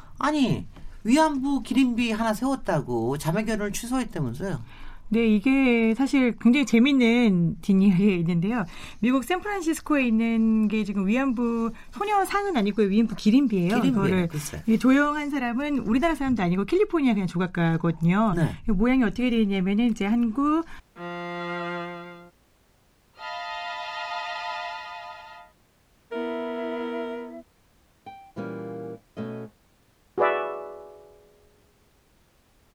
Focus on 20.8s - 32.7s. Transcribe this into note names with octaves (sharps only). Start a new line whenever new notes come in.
F3 F5
D#5 F5 A5 B5 D#6 F6
B3 E4 A#4 E5
G5
A#2 E3 G3 A#3 C#4
B2 A3 C#4 D#5
F#4 G#4 B4 D5 E5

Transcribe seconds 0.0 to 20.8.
아니 위안부 기린비 하나 세웠다고 자매 결혼을 취소했다면서요? 네, 이게 사실 굉장히 재밌는 뒷이야기가 있는데요. 미국 샌프란시스코에 있는 게 지금 위안부 소녀상은 아니고 위안부 기린비예요. 기린비, 글쎄. 이 조형한 사람은 우리나라 사람도 아니고 캘리포니아 그냥 조각가거든요. 네. 이 모양이 어떻게 되어 있냐면은 이제 한국,